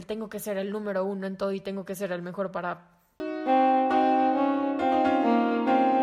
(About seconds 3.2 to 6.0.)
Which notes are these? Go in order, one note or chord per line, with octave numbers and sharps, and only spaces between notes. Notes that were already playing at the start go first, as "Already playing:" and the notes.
Already playing: D#4 F#4
C4
C4 D#4 F#4
C#4
C4 F4
D#4
C#4 F4
A#3
C4 C#4 F4